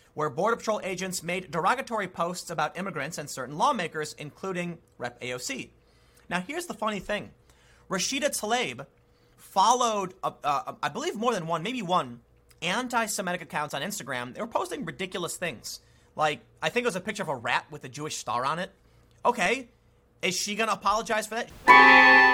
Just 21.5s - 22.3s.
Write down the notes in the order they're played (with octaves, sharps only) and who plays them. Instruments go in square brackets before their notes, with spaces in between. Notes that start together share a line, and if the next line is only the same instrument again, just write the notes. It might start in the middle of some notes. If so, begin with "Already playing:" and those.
[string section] C4 G4 G#4 [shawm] A5 [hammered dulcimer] B5 C#6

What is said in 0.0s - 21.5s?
where Border Patrol agents made derogatory posts about immigrants and certain lawmakers, including Rep. AOC. Now, here's the funny thing Rashida Tlaib followed, uh, uh, I believe, more than one, maybe one, anti Semitic accounts on Instagram. They were posting ridiculous things. Like, I think it was a picture of a rat with a Jewish star on it. Okay. Is she going to apologize for that?